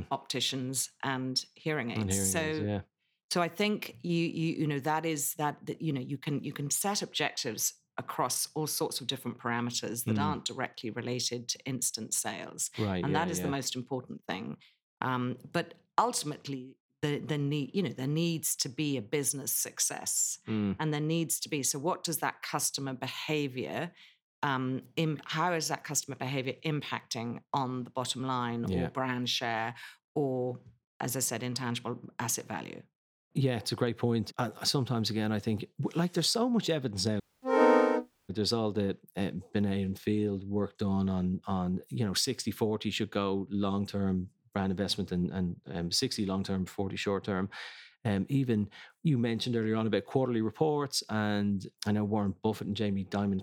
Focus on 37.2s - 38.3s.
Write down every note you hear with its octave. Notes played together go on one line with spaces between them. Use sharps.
B3 C4 D#4 A4 A#4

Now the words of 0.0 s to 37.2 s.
opticians and hearing aids. And hearing so, aids, yeah. So I think you, you, you know, that is that, that you know, you can you can set objectives across all sorts of different parameters that Mm. aren't directly related to instant sales Right. and yeah, that is yeah. the most important thing. Um, but ultimately, the the need you know there needs to be a business success, Hmm. and there needs to be. So, what does that customer behavior? Um, im- how is that customer behavior impacting on the bottom line Yeah. or brand share or, as I said, intangible asset value? Yeah, it's a great point. Uh, sometimes, again, I think like there's so much evidence now.